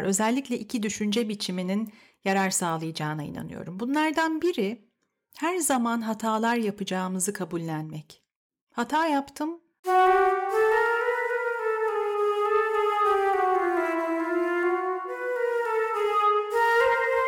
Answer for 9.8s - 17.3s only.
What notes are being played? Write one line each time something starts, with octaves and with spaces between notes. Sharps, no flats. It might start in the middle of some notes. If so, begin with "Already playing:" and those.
F#4
G4
A4
A#4
B4
A#4
A4
G#4
G#4
A4
G#4
G4
F#4
F4
E4
E4
F4
F#4
B4
A#4
A4
G#4
A#4
C5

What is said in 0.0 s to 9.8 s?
Özellikle iki düşünce biçiminin yarar sağlayacağına inanıyorum. Bunlardan biri her zaman hatalar yapacağımızı kabullenmek. Hata yaptım